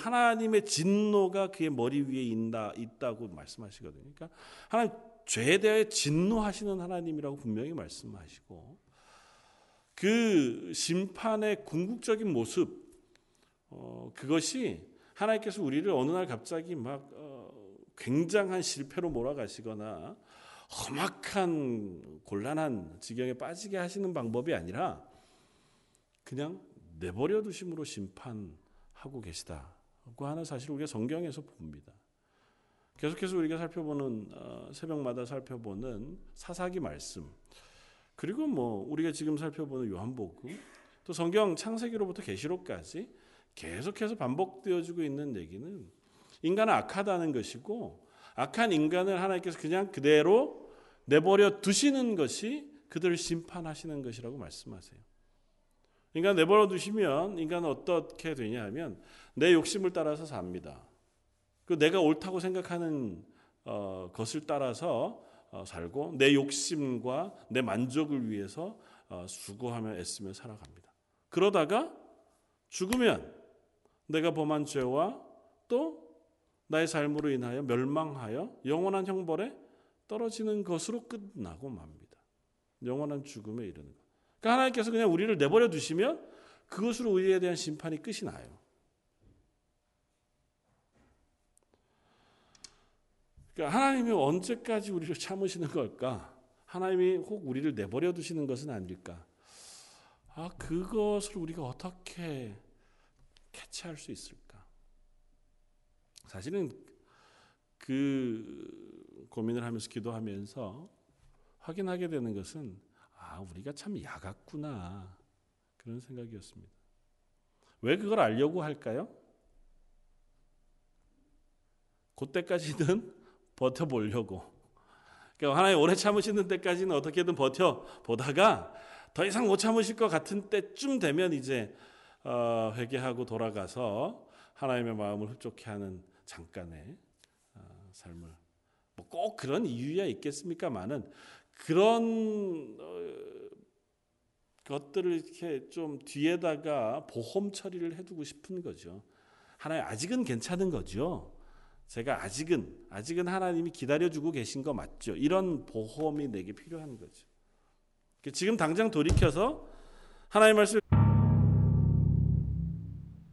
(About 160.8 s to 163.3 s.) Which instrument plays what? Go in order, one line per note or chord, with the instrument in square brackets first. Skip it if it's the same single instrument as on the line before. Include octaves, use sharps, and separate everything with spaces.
[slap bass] C#2 G#2 E3 A#3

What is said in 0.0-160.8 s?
하나님의 진노가 그의 머리 위에 있다, 있다고 말씀하시거든요. 그러니까 하나님 죄에 대해 진노하시는 하나님이라고 분명히 말씀하시고 그 심판의 궁극적인 모습 어, 그것이 하나님께서 우리를 어느 날 갑자기 막 어, 굉장한 실패로 몰아가시거나 험악한 곤란한 지경에 빠지게 하시는 방법이 아니라 그냥 내버려 두심으로 심판하고 계시다고 하는 사실을 우리가 성경에서 봅니다. 계속해서 우리가 살펴보는 어, 새벽마다 살펴보는 사사기 말씀 그리고 뭐 우리가 지금 살펴보는 요한복음 또 성경 창세기로부터 계시록까지 계속해서 반복되어지고 있는 얘기는 인간은 악하다는 것이고 악한 인간을 하나님께서 그냥 그대로 내버려 두시는 것이 그들을 심판하시는 것이라고 말씀하세요. 인간 내버려 두시면 인간은 어떻게 되냐 하면 내 욕심을 따라서 삽니다. 그 내가 옳다고 생각하는 어, 것을 따라서 어, 살고 내 욕심과 내 만족을 위해서 어, 수고하며 애쓰며 살아갑니다. 그러다가 죽으면 내가 범한 죄와 또 나의 삶으로 인하여 멸망하여 영원한 형벌에 떨어지는 것으로 끝나고 맙니다. 영원한 죽음에 이르는 것. 그러니까 하나님께서 그냥 우리를 내버려 두시면 그것으로 우리에 대한 심판이 끝이 나요. 그러니까 하나님이 언제까지 우리를 참으시는 걸까? 하나님이 혹 우리를 내버려 두시는 것은 아닐까? 아, 그것을 우리가 어떻게 캐치할 수 있을까? 사실은 그 고민을 하면서 기도하면서 확인하게 되는 것은 아, 우리가 참 야같구나. 그런 생각이었습니다. 왜 그걸 알려고 할까요? 그때까지는 버텨보려고. 그러니까 하나님 오래 참으시는 때까지는 어떻게든 버텨보다가 더 이상 못 참으실 것 같은 때쯤 되면 이제 어, 회개하고 돌아가서 하나님의 마음을 흡족해 하는 잠깐의 어, 삶을 뭐꼭 그런 이유야 있겠습니까만은 그런 어, 것들을 이렇게 좀 뒤에다가 보험 처리를 해두고 싶은 거죠. 하나님 아직은 괜찮은 거죠. 제가 아직은 아직은 하나님이 기다려주고 계신 거 맞죠. 이런 보험이 내게 필요한 거죠. 지금 당장 돌이켜서 하나님 말씀에